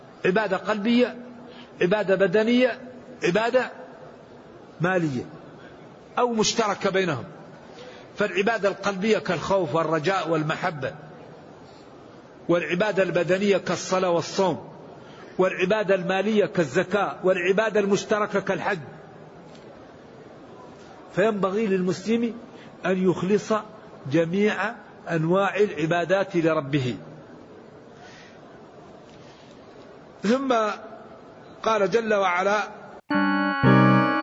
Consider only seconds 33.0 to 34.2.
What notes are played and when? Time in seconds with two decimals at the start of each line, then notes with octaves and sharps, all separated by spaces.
33.10 G3 C#4 D4 F#6
33.63 C3 G3 C4 D#4 A#4 C#5 D5